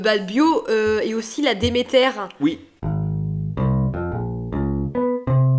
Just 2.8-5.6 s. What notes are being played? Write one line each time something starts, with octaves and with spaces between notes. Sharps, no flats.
G#1
C2
F2
A#1
C#2
B3
C3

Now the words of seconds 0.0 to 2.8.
bah, bio et aussi la Déméter. Oui,